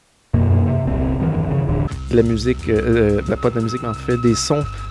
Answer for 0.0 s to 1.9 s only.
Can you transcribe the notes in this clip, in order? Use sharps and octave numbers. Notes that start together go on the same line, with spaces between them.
F#2 B2 A#3
C3
D#1 C2 C4
F1 G2 D#3 E3
C#3
D1 A1 D3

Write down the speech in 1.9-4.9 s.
de la musique, ben, pas de la musique, mais en fait, des sons